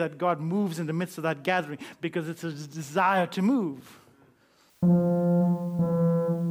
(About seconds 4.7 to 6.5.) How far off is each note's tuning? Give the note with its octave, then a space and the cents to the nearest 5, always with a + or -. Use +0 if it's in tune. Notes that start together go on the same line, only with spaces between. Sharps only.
F3 -5
E3 +35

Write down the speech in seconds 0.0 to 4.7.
that God moves in the midst of that gathering because it's a desire to move.